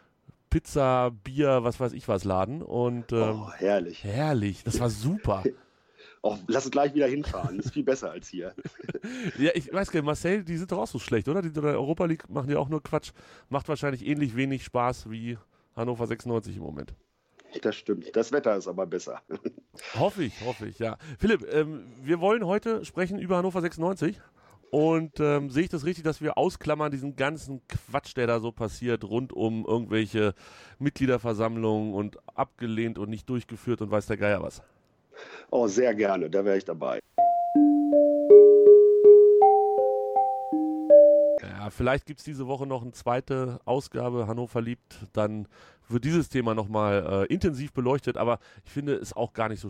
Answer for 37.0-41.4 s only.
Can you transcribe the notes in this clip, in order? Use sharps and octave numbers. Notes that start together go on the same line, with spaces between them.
F5
D4
D5
G#4
G#4
G#4
G5
C5
G5
D#4
D5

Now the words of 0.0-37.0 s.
Pizza, Bier, was weiß ich was Laden und ähm, oh, herrlich. Herrlich, das war super. Auch lass es gleich wieder hinfahren. Das ist viel besser als hier. ja, ich weiß gar nicht, Marcel, die sind doch auch so schlecht, oder? Die in der Europa League machen ja auch nur Quatsch. Macht wahrscheinlich ähnlich wenig Spaß wie Hannover 96 im Moment. Das stimmt. Das Wetter ist aber besser. hoffe ich, hoffe ich, ja. Philipp, ähm, wir wollen heute sprechen über Hannover 96. Und ähm, sehe ich das richtig, dass wir ausklammern diesen ganzen Quatsch, der da so passiert, rund um irgendwelche Mitgliederversammlungen und abgelehnt und nicht durchgeführt und weiß der Geier was? Oh, sehr gerne, da wäre ich dabei.